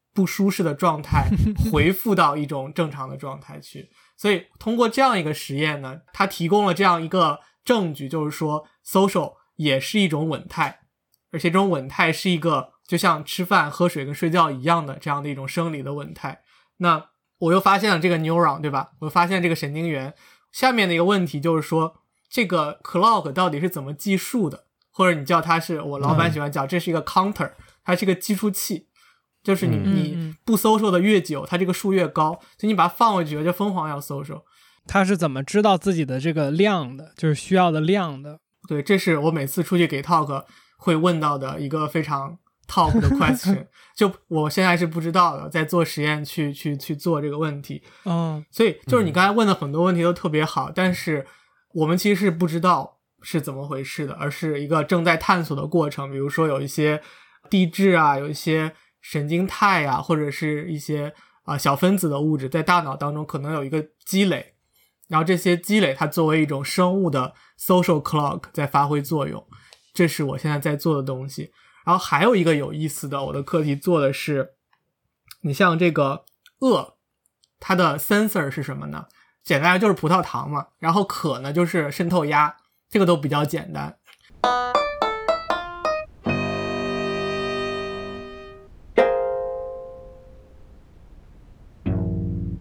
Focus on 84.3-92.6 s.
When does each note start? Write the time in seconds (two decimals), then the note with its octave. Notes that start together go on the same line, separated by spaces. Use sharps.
84.44 B3
84.75 D5
85.02 A4
85.28 E5
85.50 F4
85.85 D#5
86.26 G1 G4 D#5 D#7
88.98 G#4 A#4 C5 F5 G5 G#5
91.86 A1 F#2